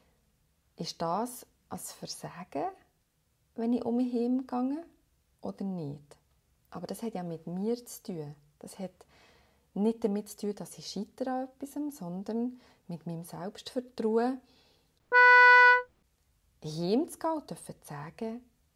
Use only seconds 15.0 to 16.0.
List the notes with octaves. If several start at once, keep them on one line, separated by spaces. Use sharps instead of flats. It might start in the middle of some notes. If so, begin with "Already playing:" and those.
B4